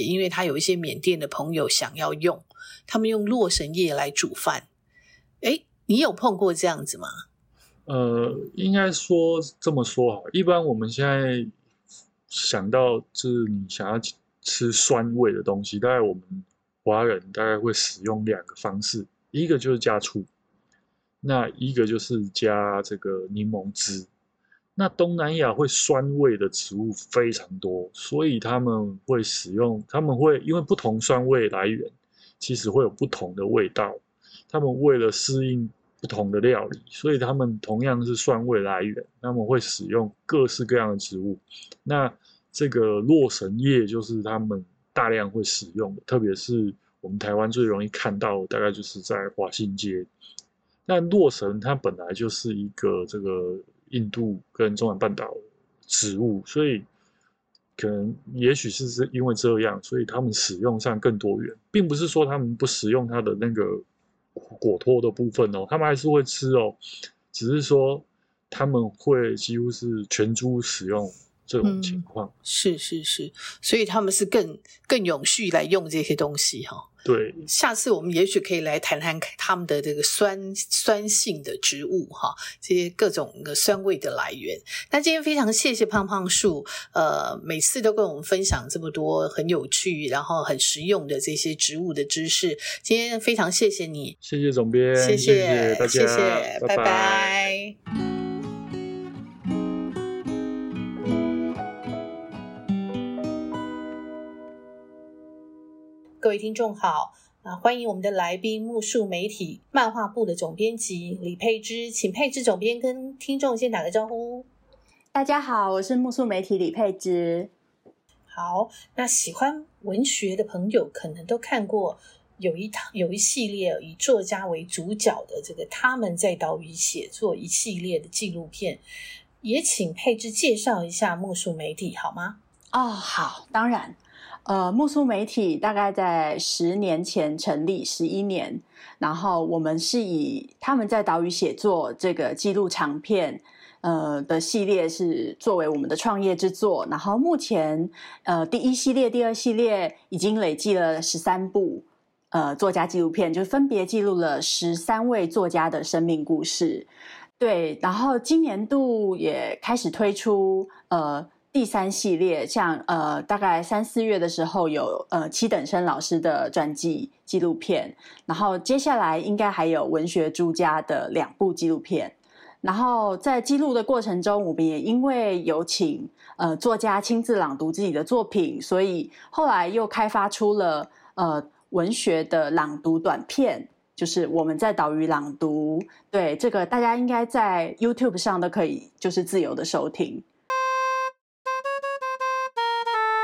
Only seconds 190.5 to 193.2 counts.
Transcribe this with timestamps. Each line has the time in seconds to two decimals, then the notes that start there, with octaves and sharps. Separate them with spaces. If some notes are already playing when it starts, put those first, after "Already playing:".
Already playing: C5
191.46 C5
191.65 C#5
191.83 C#5
192.02 C5
192.20 C5
192.57 A#4
192.86 A#4
192.94 A4